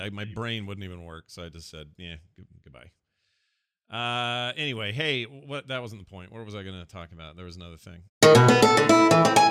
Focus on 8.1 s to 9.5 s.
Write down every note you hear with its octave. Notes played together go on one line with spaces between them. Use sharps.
D#3
B2
B3
A4
D3
E4
E3
C4
G#5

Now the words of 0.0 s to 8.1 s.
I, my brain wouldn't even work. So I just said, yeah, good, goodbye. Uh, anyway, hey, what? That wasn't the point. What was I going to talk about? There was another thing.